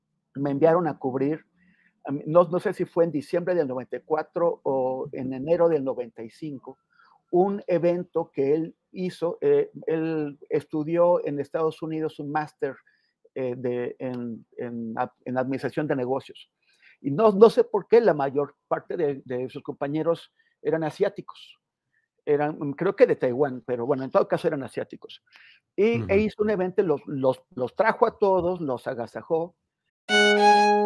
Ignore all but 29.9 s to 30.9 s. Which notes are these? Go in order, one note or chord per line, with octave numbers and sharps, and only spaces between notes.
G#3 F#5
G#5
G#3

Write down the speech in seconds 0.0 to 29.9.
me enviaron a cubrir, no, no, sé si fue en diciembre del 94 o en enero del 95, un evento que él hizo, eh, él estudió en Estados Unidos un máster eh, en, en, en, administración de negocios. Y no, no sé por qué la mayor parte de, de sus compañeros eran asiáticos eran, creo que de Taiwán, pero bueno, en todo caso eran asiáticos. Y uh -huh. e hizo un evento, los, los, los, trajo a todos, los agasajó